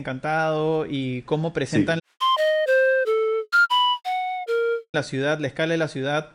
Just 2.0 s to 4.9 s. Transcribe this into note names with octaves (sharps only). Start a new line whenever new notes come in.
C6
D#5
C5
A4
F6
B5
F#5
A#4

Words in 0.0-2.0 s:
encantado y cómo presentan Sí.